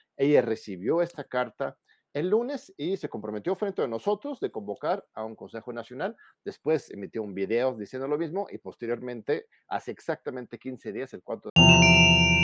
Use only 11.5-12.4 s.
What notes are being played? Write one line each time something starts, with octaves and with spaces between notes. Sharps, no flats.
E2 C3 F3 F7
E7
D7
D7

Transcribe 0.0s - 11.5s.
Ella recibió esta carta el lunes y se comprometió frente a nosotros de convocar a un Consejo Nacional. Después emitió un video diciendo lo mismo y posteriormente, hace exactamente 15 días, el 4